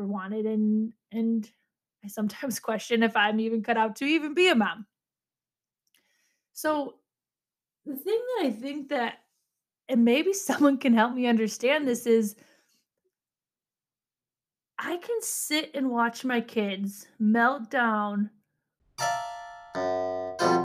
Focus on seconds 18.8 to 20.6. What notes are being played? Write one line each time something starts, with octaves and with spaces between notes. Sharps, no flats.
D5 E5 F5 A5 A#5 D6
F#2
F2 B2 G3 F4 C5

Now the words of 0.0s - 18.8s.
wanted and and I sometimes question if I'm even cut out to even be a mom. So the thing that I think that and maybe someone can help me understand this is I can sit and watch my kids melt down